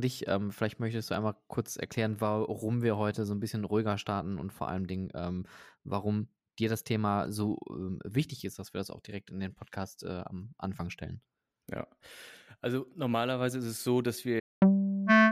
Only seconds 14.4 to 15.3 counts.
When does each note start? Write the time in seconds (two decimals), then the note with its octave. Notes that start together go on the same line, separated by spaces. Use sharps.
14.62 G3
15.09 A3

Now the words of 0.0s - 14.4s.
dich. Ähm, vielleicht möchtest du einmal kurz erklären, warum wir heute so ein bisschen ruhiger starten und vor allen Dingen, ähm, warum dir das Thema so äh, wichtig ist, dass wir das auch direkt in den Podcast äh, am Anfang stellen. Ja, also normalerweise ist es so, dass wir